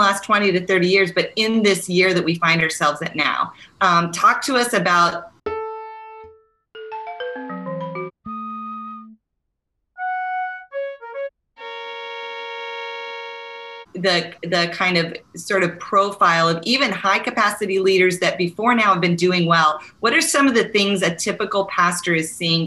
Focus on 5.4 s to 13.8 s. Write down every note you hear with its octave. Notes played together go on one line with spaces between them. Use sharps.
A4
A4
A5
F5
B4
C4
F#3
E3
B5
F#4
A3 D#6
F#5
C#5
A#4
C#5
A#4 C#5